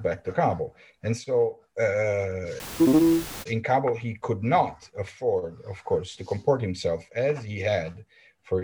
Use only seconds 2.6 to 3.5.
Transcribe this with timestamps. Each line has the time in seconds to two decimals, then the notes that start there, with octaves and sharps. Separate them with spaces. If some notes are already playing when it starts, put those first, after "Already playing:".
2.80 E3
2.87 C3
2.93 D#3
3.00 E3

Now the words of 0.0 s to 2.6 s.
back to Kabul. And so uh,